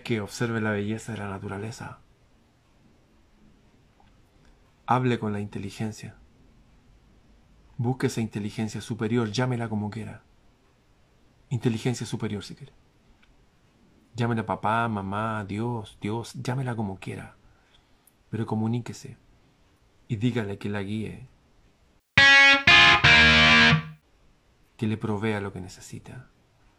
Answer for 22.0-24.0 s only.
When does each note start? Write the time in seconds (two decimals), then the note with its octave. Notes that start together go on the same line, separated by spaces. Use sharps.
22.18 C#4
22.68 F4 G#4
23.04 D#2 A#3